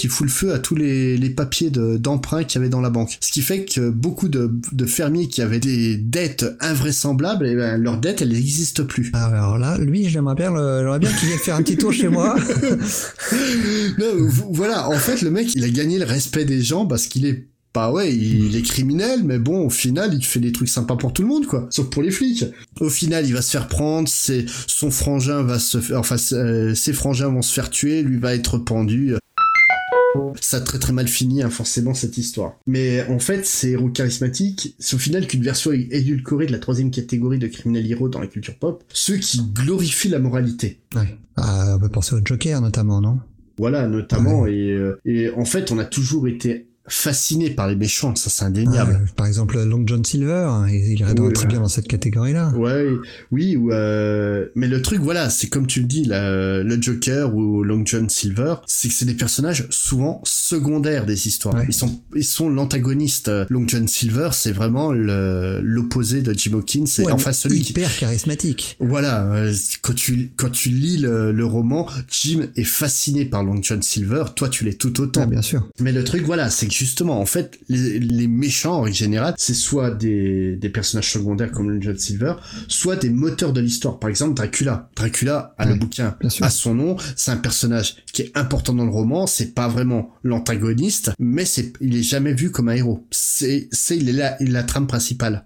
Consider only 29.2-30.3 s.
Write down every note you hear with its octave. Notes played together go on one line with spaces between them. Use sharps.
E6
C7
F#5
B4
C#3